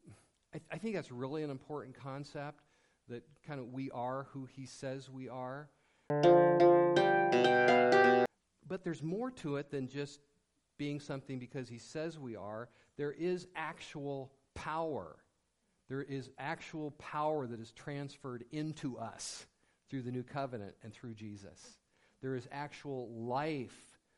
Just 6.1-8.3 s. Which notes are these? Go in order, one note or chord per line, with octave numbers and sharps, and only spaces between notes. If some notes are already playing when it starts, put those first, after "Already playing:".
Already playing: D3
F3
F3
G3 G5
B2
G5
B3 F5
G4
B2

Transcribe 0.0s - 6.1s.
I, th- I think that's really an important concept. That kind of we are who He says we are.